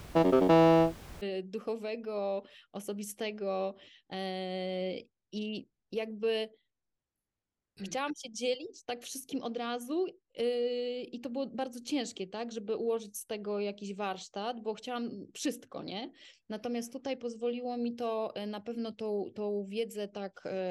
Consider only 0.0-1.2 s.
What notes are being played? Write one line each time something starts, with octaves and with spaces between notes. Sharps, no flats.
E3
F#2
C3
F#2
E3